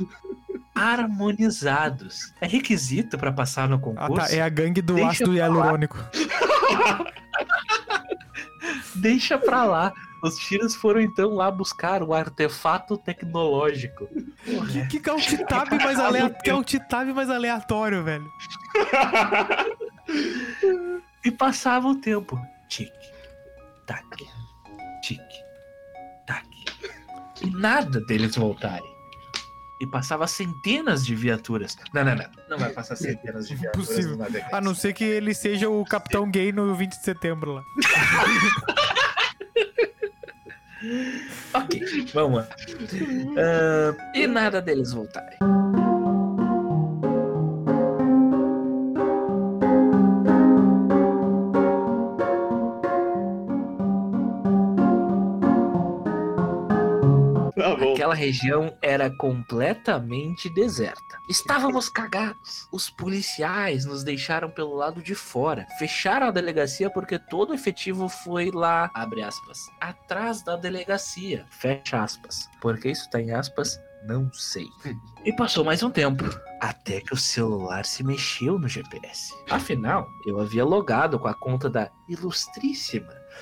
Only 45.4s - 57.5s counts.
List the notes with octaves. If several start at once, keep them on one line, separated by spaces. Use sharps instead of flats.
G3
A#3 F4
G3
A#3 F4
D#3
A#3 C#4 G#4 C5
D#3
A#3 C#4 G#4 C5
C4
D#4 G4 C#5
C4
D#4 G4 C#5
G3
C4 D#4 G#4 C5
G3
C4 D#4 G#4 C5
G3
C#4 G4 A#4 C#5
G3
C#4 G4 A#4 C#5
A#3
F4 A#4 C#5
A#3
F4 A#4 C#5
G3
A#3 C#4
G3
A#3 C#4
G3
A#3 C#4 F4
G3
A#3 C#4 F4
F3
G#3 D#4
F3
G#3 D#4
C#3
F3 G#3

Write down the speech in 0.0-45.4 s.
harmonizados. É requisito para passar no Ah, concurso. tá. É a gangue do Deixa ácido hialurônico. Deixa pra lá. Os tiros foram então lá buscar o artefato tecnológico. Que, que, que alt-tab mais, alea... que alt-tab mais aleatório, velho. E passava o tempo. Tic, tac, tic, tac. E nada deles voltarem. E passava centenas de viaturas. Não, não, não. Não vai passar centenas de viaturas Impossível. no Navegantes. A não ser que ele seja o capitão gay no 20 de setembro lá. Ok, vamos lá. Ah, e nada deles voltarem.